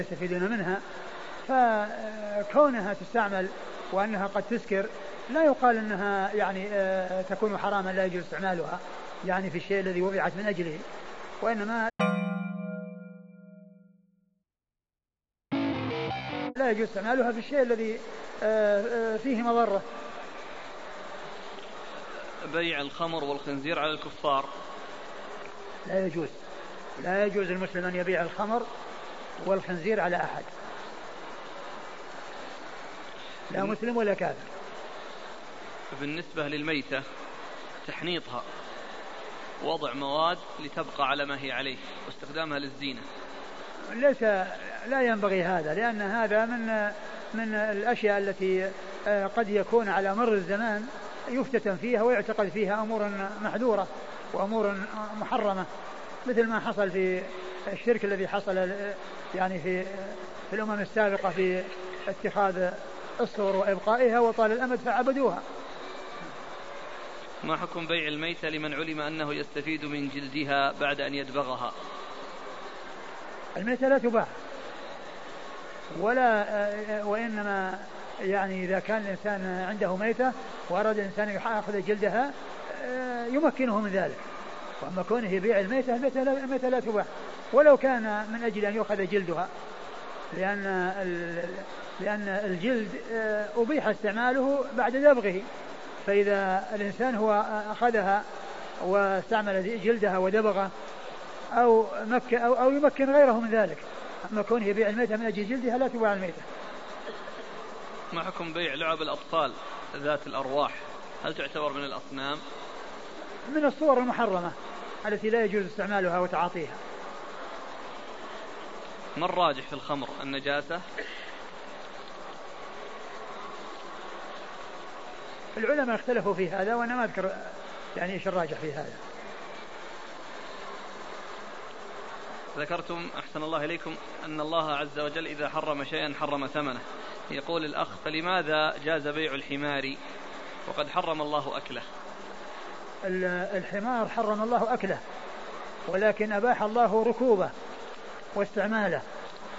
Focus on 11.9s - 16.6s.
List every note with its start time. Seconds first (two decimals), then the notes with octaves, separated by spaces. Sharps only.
11.99 F3 G3 B4 D#5 F6 D7
15.53 C#4 E4
15.73 A2 C4
15.90 E4 A#4
16.06 C2 G5
16.29 B3 D4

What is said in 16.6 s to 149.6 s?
لا يجوز استعمالها في الشيء الذي آه، آه، فيه مضرة. بيع الخمر والخنزير على الكفار. لا يجوز. لا يجوز المسلم أن يبيع الخمر والخنزير على أحد. لا مسلم ولا كافر. بالنسبة للميتة تحنيطها. وضع مواد لتبقى على ما هي عليه واستخدامها للزينة. ليس لا ينبغي هذا لأن هذا من من الأشياء التي آه، قد يكون على مر الزمان يفتتن فيها ويعتقد فيها أمور محذورة. وأمور محرمة مثل ما حصل في الشرك الذي حصل يعني في في الأمم السابقة في اتخاذ الصور وإبقائها وطال الأمد فعبدوها. ما حكم بيع الميتة لمن علم أنه يستفيد من جلدها بعد أن يدبغها؟ الميتة لا تباع ولا وإنما يعني إذا كان الإنسان عنده ميتة وأراد الإنسان يأخذ جلدها يمكنه من ذلك. وأما كونه يبيع الميتة الميتة لا تباع ولو كان من أجل أن يؤخذ جلدها لأن لأن الجلد آه، أبيح استعماله بعد دبغه. فإذا الإنسان هو أخذها واستعمل جلدها ودبغه أو مك أو, أو يمكن غيره من ذلك. أما كونه يبيع الميتة من أجل جلدها لا تباع الميتة. ما حكم بيع لعب الأطفال ذات الأرواح؟ هل تعتبر من الأصنام؟ من الصور المحرمة التي لا يجوز استعمالها وتعاطيها. ما الراجح في الخمر؟ النجاسة؟ العلماء اختلفوا في هذا وأنا ما أذكر يعني إيش الراجح في هذا. ذكرتم أحسن الله إليكم أن الله عز وجل إذا حرم شيئا حرم ثمنه. يقول الأخ فلماذا جاز بيع الحمار؟ وقد حرم الله أكله. الحمار حرم الله أكله ولكن أباح الله ركوبه واستعماله